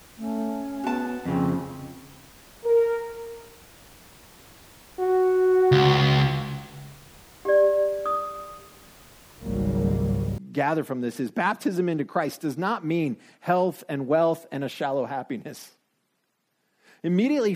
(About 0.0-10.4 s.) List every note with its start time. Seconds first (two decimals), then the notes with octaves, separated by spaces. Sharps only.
0.18 A3 C#4
0.84 B3 F#4 A5
1.25 F2 C#3 C4 F4
2.64 A#4
5.00 F#4
5.72 C#2
7.45 G4 D5
8.06 D#6
9.41 G#1 C#2 F#3 G3 A#3